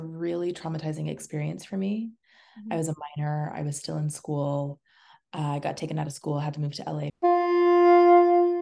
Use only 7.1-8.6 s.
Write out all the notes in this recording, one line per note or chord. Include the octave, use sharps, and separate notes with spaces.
F4